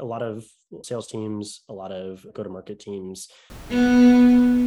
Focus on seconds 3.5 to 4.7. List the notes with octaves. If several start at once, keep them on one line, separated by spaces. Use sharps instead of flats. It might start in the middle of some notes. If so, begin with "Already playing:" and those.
B3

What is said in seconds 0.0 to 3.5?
A lot of sales teams, a lot of go to market teams